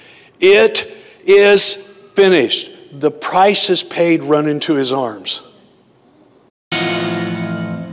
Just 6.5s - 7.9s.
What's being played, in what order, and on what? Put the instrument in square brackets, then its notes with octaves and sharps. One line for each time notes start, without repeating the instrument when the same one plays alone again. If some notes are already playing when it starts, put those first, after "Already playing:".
[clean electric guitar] F2 A2 E3 F4 D#5 F#5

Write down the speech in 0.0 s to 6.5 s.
It is finished. The price is paid, run into his arms.